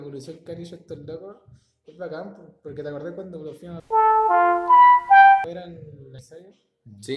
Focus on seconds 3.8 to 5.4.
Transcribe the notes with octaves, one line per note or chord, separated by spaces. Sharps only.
A4
F4
B5
G5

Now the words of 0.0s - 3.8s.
evolución que han hecho estos locos es bacán, porque te acordás cuando los fuimos a